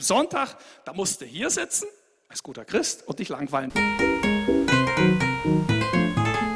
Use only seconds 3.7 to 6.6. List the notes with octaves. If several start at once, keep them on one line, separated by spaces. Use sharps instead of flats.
G#3 A#4
C#4 E4 G4 A#4 B4
G#3 C#5
C#4 E4 G4 B4
C3 B4 C5
A#4
D#3 F#3 B4
C3 A#4
D#3 F#3
A2 B4
C5
F3 A3 D4 C#5
A2 G#4
A4
G#4
A3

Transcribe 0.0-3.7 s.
Sonntag, da musst du hier sitzen als guter Christ und dich langweilen